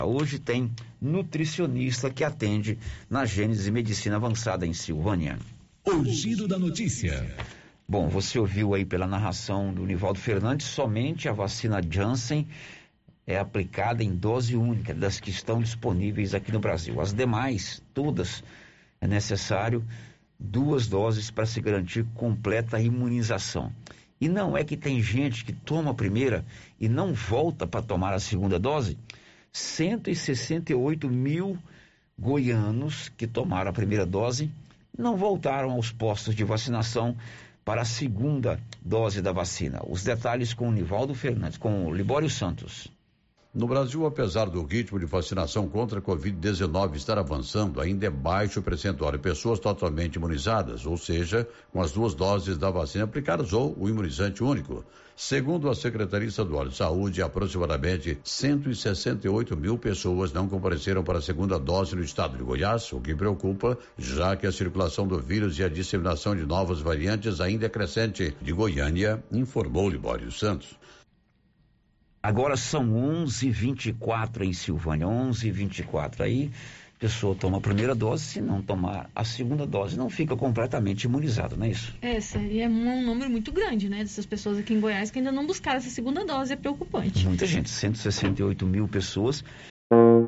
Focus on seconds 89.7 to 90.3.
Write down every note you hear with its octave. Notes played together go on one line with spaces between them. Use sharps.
A#2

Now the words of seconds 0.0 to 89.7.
Hoje tem nutricionista que atende na Gênese Medicina Avançada em Silvânia. O giro da notícia. Bom, você ouviu aí pela narração do Nivaldo Fernandes, somente a vacina Janssen é aplicada em dose única das que estão disponíveis aqui no Brasil. As demais, todas, é necessário duas doses para se garantir completa imunização. E não é que tem gente que toma a primeira e não volta para tomar a segunda dose? 168 mil goianos que tomaram a primeira dose não voltaram aos postos de vacinação para a segunda dose da vacina. Os detalhes com o Nivaldo Fernandes, com o Libório Santos. No Brasil, apesar do ritmo de vacinação contra a Covid-19 estar avançando, ainda é baixo o percentual de pessoas totalmente imunizadas, ou seja, com as duas doses da vacina aplicadas ou o imunizante único. Segundo a Secretaria Estadual de Saúde, aproximadamente 168 mil pessoas não compareceram para a segunda dose no estado de Goiás, o que preocupa, já que a circulação do vírus e a disseminação de novas variantes ainda é crescente. De Goiânia, informou Libório Santos. Agora são 11:24 em Silvânia, 11:24 aí. A pessoa toma a primeira dose, se não tomar a segunda dose, não fica completamente imunizado, não é isso? É, seria um número muito grande, né? Dessas pessoas aqui em Goiás que ainda não buscaram essa segunda dose, é preocupante. Muita gente, 168 mil pessoas,